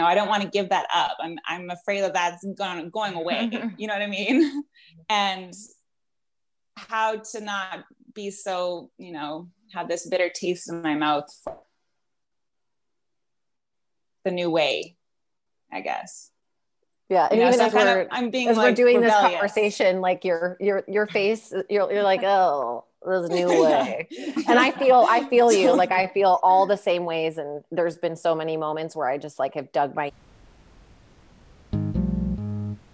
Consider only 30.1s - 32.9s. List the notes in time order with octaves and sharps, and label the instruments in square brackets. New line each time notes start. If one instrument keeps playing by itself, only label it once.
[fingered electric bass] G#2 D#3
B1 F3 G3 A3
G#2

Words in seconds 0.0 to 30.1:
I don't want to give that up. I'm, I'm afraid that that's going, going away. you know what I mean? and how to not be so, you know, have this bitter taste in my mouth. The new way, I guess. Yeah, and you know, even so as we're, of, I'm being as like we're doing rebellious. this conversation, like your your your face, you're you're like, oh, there's a new way. and I feel I feel you. Like I feel all the same ways. And there's been so many moments where I just like have dug my